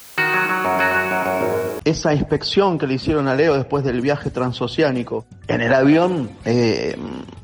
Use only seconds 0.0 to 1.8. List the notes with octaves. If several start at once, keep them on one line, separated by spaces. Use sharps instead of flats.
D#3 F#4
F#3
F#3
F#2
F#3 F#4
F#3
F#2
F#2
G#1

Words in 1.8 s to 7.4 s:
Esa inspección que le hicieron a Leo después del viaje transoceánico en el avión eh,